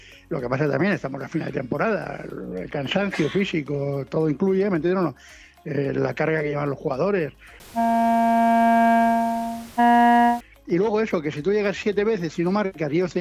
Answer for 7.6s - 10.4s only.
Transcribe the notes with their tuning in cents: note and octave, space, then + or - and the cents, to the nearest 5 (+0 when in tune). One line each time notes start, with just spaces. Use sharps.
A#3 -20
A#3 +35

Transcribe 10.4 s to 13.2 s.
Y luego eso, que si tú llegas siete veces y no marcas y ellos te